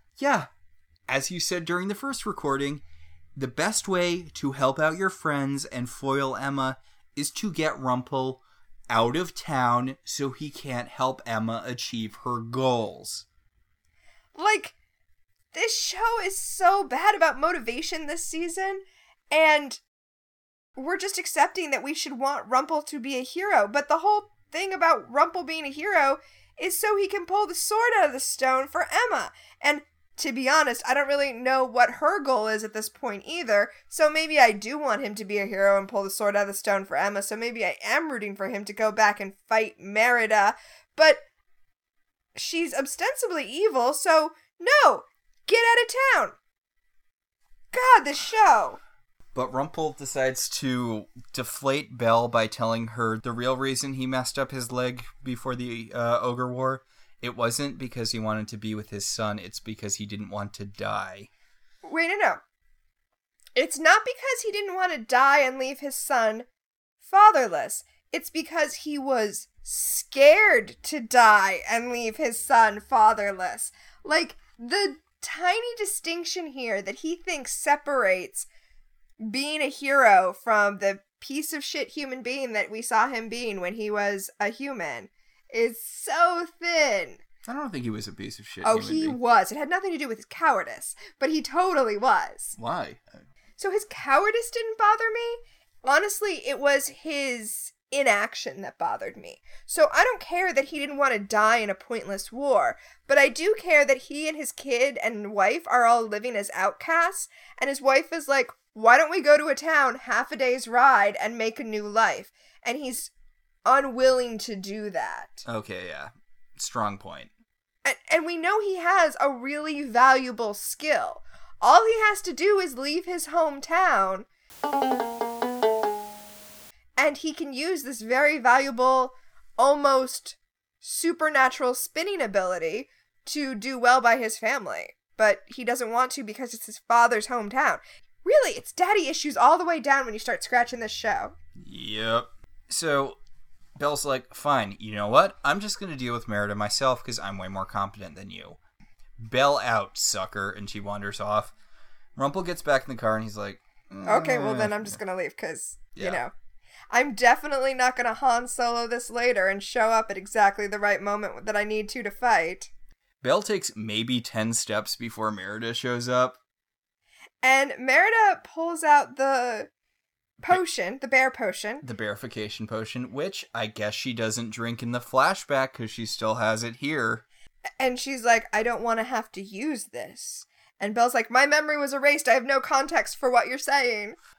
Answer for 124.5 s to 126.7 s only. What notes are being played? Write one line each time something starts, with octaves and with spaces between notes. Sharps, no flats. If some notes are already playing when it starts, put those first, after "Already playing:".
D4
C#4
C4
B3
A#3
A#3
B3
A3
G#3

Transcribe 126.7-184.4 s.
and he can use this very valuable, almost supernatural spinning ability to do well by his family. But he doesn't want to because it's his father's hometown. Really, it's daddy issues all the way down when you start scratching this show. Yep. So Belle's like, fine, you know what? I'm just going to deal with Merida myself because I'm way more competent than you. Belle out, sucker. And she wanders off. Rumple gets back in the car and he's like, Okay, well "Mm." then I'm just gonna leave because Yeah. you know, I'm definitely not gonna Han Solo this later and show up at exactly the right moment that I need to to fight. Belle takes maybe 10 steps before Merida shows up. And Merida pulls out the potion, the bear potion. The bearification potion, which I guess she doesn't drink in the flashback because she still has it here. And she's like, I don't want to have to use this. And Belle's like, My memory was erased. I have no context for what you're saying.